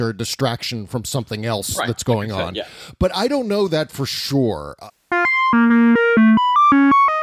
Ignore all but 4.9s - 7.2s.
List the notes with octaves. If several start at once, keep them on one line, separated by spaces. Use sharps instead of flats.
F4
C6
A#3
A#3
A#4
A3
B5
D6
C#4
C#6
D#5